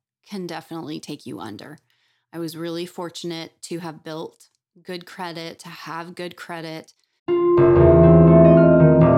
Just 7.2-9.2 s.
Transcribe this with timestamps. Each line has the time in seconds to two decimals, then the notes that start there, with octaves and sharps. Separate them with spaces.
7.28 F4
7.57 F#1
7.76 E2
8.03 C4
8.27 A3
8.45 D#5
8.57 F6
8.80 D#3
9.01 D#1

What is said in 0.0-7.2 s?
can definitely take you under. I was really fortunate to have built good credit, to have good credit,